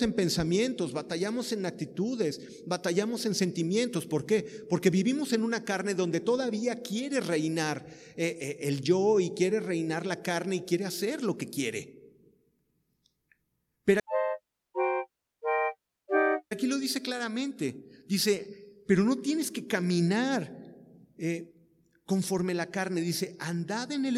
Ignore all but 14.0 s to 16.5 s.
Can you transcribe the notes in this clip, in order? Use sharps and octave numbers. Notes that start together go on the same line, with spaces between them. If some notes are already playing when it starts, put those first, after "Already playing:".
C5 D#5 A5
F#4 C5 G5 A#5
A#4 D#5 G5 C6
D#4 G4 D5 F#5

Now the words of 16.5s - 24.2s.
aquí lo dice claramente. Dice, pero no tienes que caminar eh, conforme la carne. Dice, andad en el